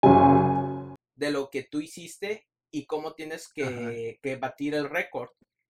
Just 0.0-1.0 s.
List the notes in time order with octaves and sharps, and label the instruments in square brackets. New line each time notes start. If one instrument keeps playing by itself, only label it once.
[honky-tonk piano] F#1 F#2 C#3 G#5